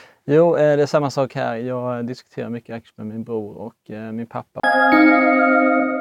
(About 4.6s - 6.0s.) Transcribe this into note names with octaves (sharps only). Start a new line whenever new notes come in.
C4 D#5 F5 G#5 G#6
D#4 C#7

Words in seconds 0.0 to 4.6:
Jo, eh, det är samma sak här. Jag diskuterar mycket aktier med min bror och eh, min pappa.